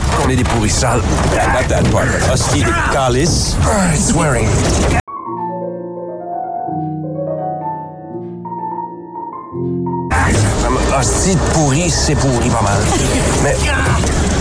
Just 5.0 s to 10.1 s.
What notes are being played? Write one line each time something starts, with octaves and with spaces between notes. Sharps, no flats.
C#6
C6
A#2 F3 A#5
A5
C#5
C5
C5
D#5
F5
F#5
F5
F#5
F#2 D#3 F#5
C5
C#5
D#5
F#5
A5
A#2 F3
A#5
A5
A#5
A#5
C6
F2 C3 F3
A#5